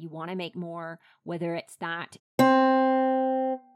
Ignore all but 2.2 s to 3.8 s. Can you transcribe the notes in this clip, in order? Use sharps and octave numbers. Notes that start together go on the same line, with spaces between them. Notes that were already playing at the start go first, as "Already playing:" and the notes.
C4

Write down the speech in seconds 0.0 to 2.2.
you want to make more, whether it's that